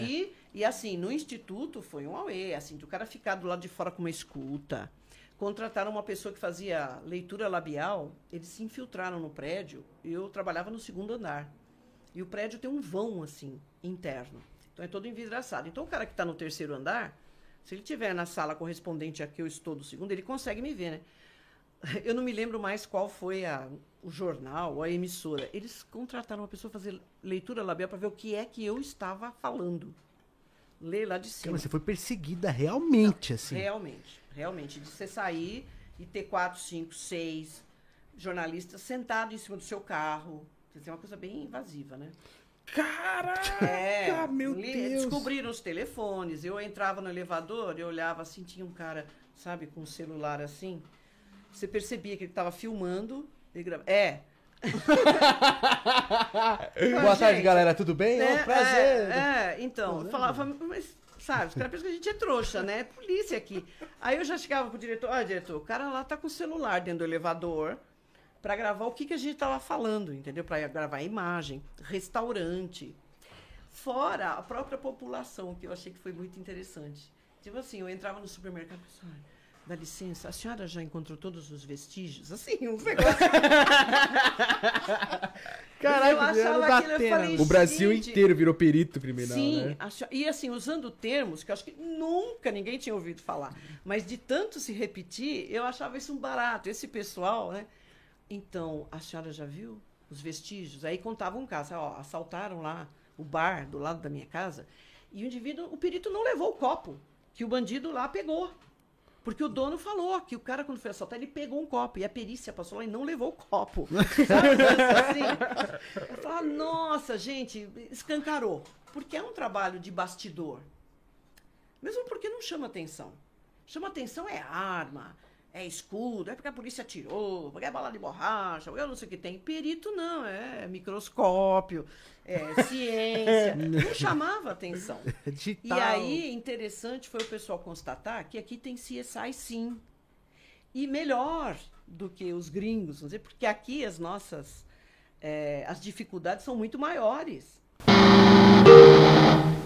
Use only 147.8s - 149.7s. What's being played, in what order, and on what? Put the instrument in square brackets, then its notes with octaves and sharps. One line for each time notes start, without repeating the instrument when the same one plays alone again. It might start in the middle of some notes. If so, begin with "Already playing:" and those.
[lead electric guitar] A2 G3
[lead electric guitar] D2 D#3 [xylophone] G4 A#4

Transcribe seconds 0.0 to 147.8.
E, e assim, no instituto foi um auê, assim, o cara ficar do lado de fora com uma escuta. Contrataram uma pessoa que fazia leitura labial, eles se infiltraram no prédio, eu trabalhava no segundo andar. E o prédio tem um vão, assim, interno. Então é todo envidraçado. Então o cara que está no terceiro andar, se ele estiver na sala correspondente a que eu estou do segundo, ele consegue me ver, né? Eu não me lembro mais qual foi a, o jornal ou a emissora. Eles contrataram uma pessoa para fazer leitura labial para ver o que é que eu estava falando. Ler lá de cima. Mas você foi perseguida realmente, assim. Realmente, realmente. De você sair e ter quatro, cinco, seis jornalistas sentados em cima do seu carro. Quer dizer, é uma coisa bem invasiva, né? Caraca, É, meu Deus. Descobriram os telefones. Eu entrava no elevador, eu olhava assim, tinha um cara, sabe, com um celular assim. Você percebia que ele estava filmando. Ele grava... É. Boa tarde, Gente, galera, tudo bem? né? Ô, prazer. É, é, então, eu falava, mas, sabe, os caras pensam que a gente é trouxa, né? É polícia aqui. Aí eu já chegava pro diretor, olha, diretor, o cara lá tá com o celular dentro do elevador pra gravar o que, que a gente tava falando, entendeu? Pra gravar a imagem, restaurante. Fora a própria população, que eu achei que foi muito interessante. Tipo assim, eu entrava no supermercado e pensava, "Olha, dá licença, a senhora já encontrou todos os vestígios? Assim, uns negócios. Caraca, eu achava aquilo, eu falei, O Brasil Gente, inteiro virou perito criminal, Sim, né? acho- e assim, usando termos que eu acho que nunca ninguém tinha ouvido falar. Mas de tanto se repetir, eu achava isso um barato. Esse pessoal, né? Então, a senhora já viu os vestígios? Aí contava um caso, ó, assaltaram lá o bar do lado da minha casa e o indivíduo, o perito não levou o copo, que o bandido lá pegou. Porque o dono falou que o cara, quando foi assaltar, ele pegou um copo. E a perícia passou lá e não levou o copo. Assim, eu falava, nossa, gente, escancarou. Porque é um trabalho de bastidor. Mesmo porque não chama atenção. Chama atenção é arma, é escudo, é porque a polícia atirou, porque é bala de borracha, eu não sei o que tem. Perito não, é microscópio, é ciência. não chamava atenção. E aí, interessante foi o pessoal constatar que aqui tem CSI sim. E melhor do que os gringos, vamos dizer, porque aqui as nossas eh, as dificuldades são muito maiores.